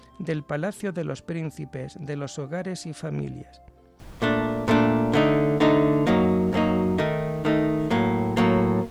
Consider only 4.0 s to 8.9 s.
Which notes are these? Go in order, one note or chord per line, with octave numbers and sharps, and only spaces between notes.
A#2 A3 D4
A#2 A3 D4
D3 A3 D#4
D3 A3 D#4
F#2 F#3 A#3 D#4
F#2 F#3 A#3 D#4
D#3 A3 D#4
D#3 A3 D#4
A2 F#3 A#3
A2 F#3 A#3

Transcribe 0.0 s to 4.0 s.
del palacio de los príncipes, de los hogares y familias.